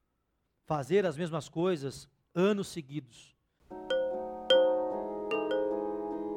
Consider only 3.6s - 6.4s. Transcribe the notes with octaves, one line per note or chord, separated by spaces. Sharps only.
F#3 A3 D#4
C5
F#3 A3 D#4
F#3 A3 D#4 C5
E3 G#3 D#4 G#4
E3 G#3 D#4 G#4 A4
C5
E3 G#3 D#4 G#4
E3 G#3 D#4 G#4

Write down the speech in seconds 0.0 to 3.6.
fazer as mesmas coisas anos seguidos,